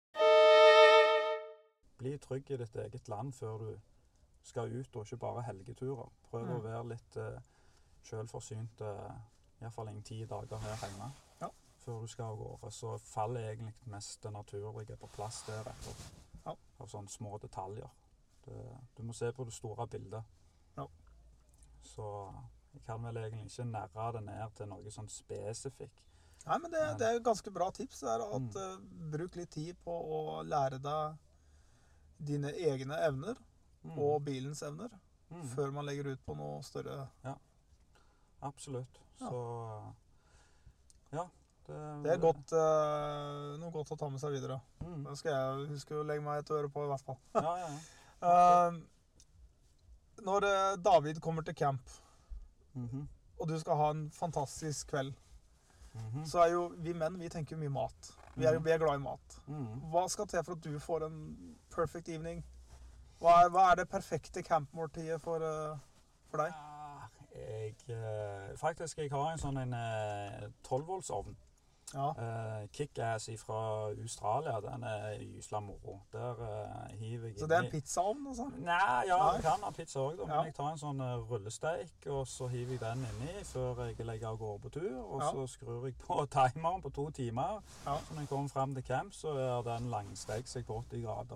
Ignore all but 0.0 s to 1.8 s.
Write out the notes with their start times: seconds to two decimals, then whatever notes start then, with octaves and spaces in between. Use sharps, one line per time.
0.16 A4 D#5